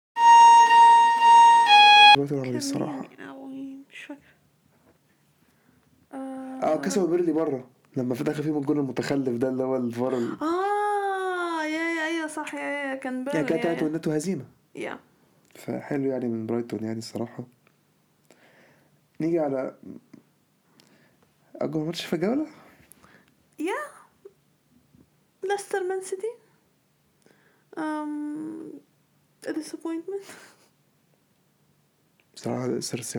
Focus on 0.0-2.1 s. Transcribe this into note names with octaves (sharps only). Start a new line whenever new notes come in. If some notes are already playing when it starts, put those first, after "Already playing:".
A#5
A#5
A#5
G#5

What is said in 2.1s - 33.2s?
برايتون عمل إيه الصراحة؟ مش فاكر. آه كسبوا بيرلي بره. لما في دخل فيهم الجول المتخلف ده اللي هو الفار ال- آه yeah yeah أيوه صح yeah yeah كان يعني بيرلي كانت تلات ونته هزيمة. Yeah فحلو يعني من برايتون يعني الصراحة. نيجي على اكبر ماتش في الجولة؟ يا Leicester مان سيتي. um disappointment. بصراحه seriously